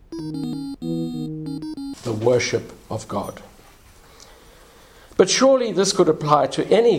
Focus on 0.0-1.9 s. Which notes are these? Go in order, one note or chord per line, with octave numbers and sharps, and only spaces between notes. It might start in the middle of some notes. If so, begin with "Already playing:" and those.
E4
D#3 D#4
C#4
B3
C#4
E3 B3
D#3
C#4
D#4
C#4